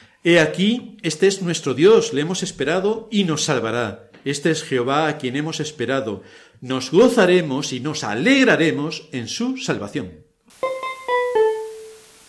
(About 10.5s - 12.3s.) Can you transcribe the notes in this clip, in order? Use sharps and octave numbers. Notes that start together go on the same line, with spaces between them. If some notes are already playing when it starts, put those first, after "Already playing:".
C5
C5
B4
A4